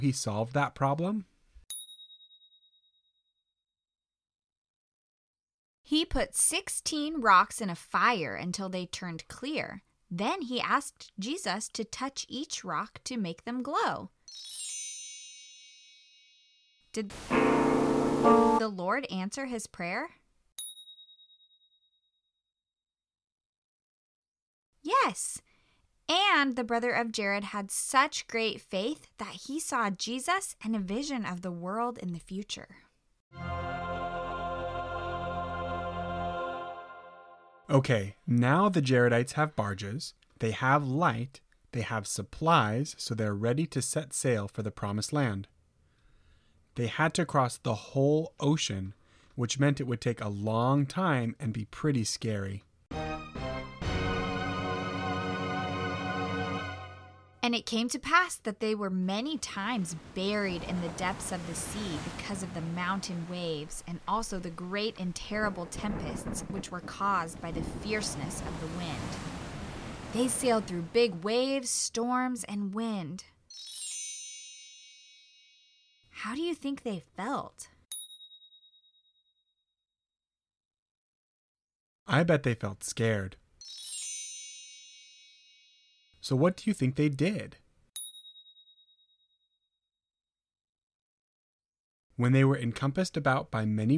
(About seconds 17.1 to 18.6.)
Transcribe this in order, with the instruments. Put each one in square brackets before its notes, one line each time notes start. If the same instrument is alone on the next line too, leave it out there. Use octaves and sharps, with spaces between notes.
[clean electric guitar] D2 A#2 D3
[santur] A3 A#3 D4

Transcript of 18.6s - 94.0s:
the Lord answer his prayer? Yes. And the brother of Jared had such great faith that he saw Jesus and a vision of the world in the future. Okay, now the Jaredites have barges, they have light, they have supplies, so they're ready to set sail for the promised land. They had to cross the whole ocean, which meant it would take a long time and be pretty scary. And it came to pass that they were many times buried in the depths of the sea because of the mountain waves and also the great and terrible tempests which were caused by the fierceness of the wind. They sailed through big waves, storms, and wind. How do you think they felt? I bet they felt scared. So, what do you think they did? When they were encompassed about by many